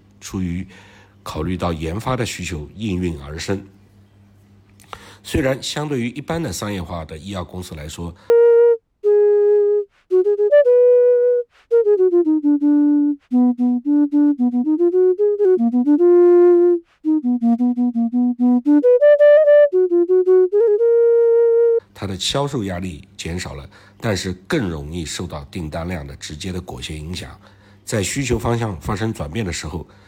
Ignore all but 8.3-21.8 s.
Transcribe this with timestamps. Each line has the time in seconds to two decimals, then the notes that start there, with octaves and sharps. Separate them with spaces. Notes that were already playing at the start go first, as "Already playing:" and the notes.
Already playing: A#4
9.04 G#4
10.11 F#4
10.25 G#4
10.37 G#4
10.51 D5
10.65 B4
11.71 A#4
11.85 G#4
11.98 F#4
12.11 F4
12.25 D#4
12.43 D4
12.60 D4
13.31 B3
13.58 B3
13.85 D4
14.12 D4
14.38 B3
14.52 B3
14.65 D#4
14.78 F4
14.92 F#4
15.18 G#4
15.38 G#4
15.45 F#4
15.58 A#3
15.72 B3
15.85 D4
15.99 F4
17.05 D#4
17.23 B3
17.41 A#3
17.59 B3
17.76 B3
17.94 A#3
18.12 B3
18.39 B3
18.65 D4
18.83 B4
19.01 D5
19.19 D5
19.37 D#5
19.45 D5
19.72 F#4
19.90 F4
20.08 F#4
20.26 F#4
20.52 G#4
20.60 A#4
20.67 G#4
20.79 A#4